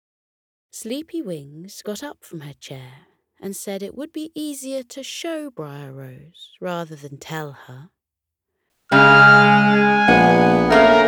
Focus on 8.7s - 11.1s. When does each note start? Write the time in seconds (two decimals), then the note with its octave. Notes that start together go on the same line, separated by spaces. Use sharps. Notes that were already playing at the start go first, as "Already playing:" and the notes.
8.92 C#3 G#3 F6
9.74 G#5
10.08 A#1 B3 F#5
10.70 A3 A#3 C#4 A#4